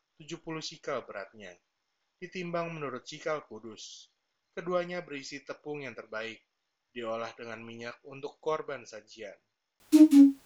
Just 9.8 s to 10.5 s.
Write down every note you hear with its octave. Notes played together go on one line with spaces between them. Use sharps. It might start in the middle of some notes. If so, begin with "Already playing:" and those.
D#4
C#4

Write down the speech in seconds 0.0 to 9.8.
70 sikal beratnya, ditimbang menurut sikal kudus. Keduanya berisi tepung yang terbaik, diolah dengan minyak untuk korban sajian.